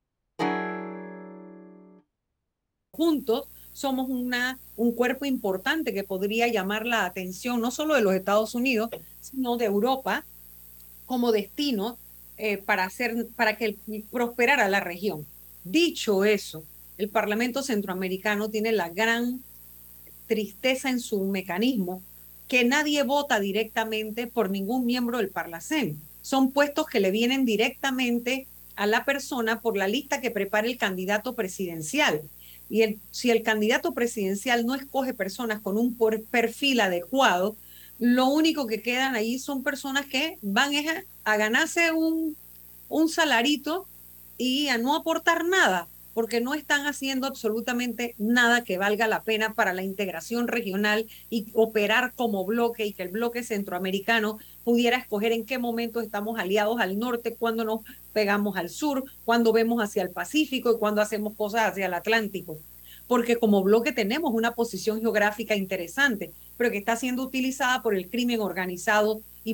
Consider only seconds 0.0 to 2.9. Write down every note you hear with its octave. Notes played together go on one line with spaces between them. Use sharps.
F#3 D4 E4 G#4 A#4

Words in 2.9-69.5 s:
juntos somos una, un cuerpo importante que podría llamar la atención no solo de los Estados Unidos, sino de Europa como destino eh, para, hacer, para que prosperara la región. Dicho eso, el Parlamento Centroamericano tiene la gran tristeza en su mecanismo que nadie vota directamente por ningún miembro del Parlacén son puestos que le vienen directamente a la persona por la lista que prepara el candidato presidencial. Y el, si el candidato presidencial no escoge personas con un perfil adecuado, lo único que quedan ahí son personas que van a, ganarse un, un salarito y a no aportar nada porque no están haciendo absolutamente nada que valga la pena para la integración regional y operar como bloque y que el bloque centroamericano pudiera escoger en qué momento estamos aliados al norte, cuando nos pegamos al sur, cuando vemos hacia el Pacífico y cuando hacemos cosas hacia el Atlántico. Porque como bloque tenemos una posición geográfica interesante, pero que está siendo utilizada por el crimen organizado y